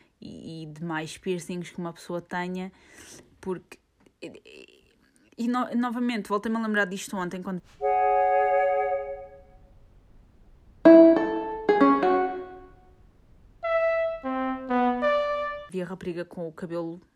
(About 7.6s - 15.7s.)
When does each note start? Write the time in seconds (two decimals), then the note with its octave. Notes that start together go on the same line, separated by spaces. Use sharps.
7.81 G#4 C#5 F#5
10.85 E4
11.16 A4
11.69 G#4
11.81 C#4
12.03 F#4
13.64 E5
14.24 C4
14.69 B3
15.03 D5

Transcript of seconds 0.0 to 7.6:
e, e demais piercings que uma pessoa tenha, porque. E, e no, novamente, voltei-me a lembrar disto ontem quando